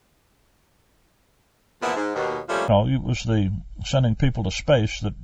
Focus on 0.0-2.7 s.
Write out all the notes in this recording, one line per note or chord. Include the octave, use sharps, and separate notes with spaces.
E2 A#2 F3 B3 E4
G#2
D#2 B2
C3 F3 G3 A3 A#3 C#4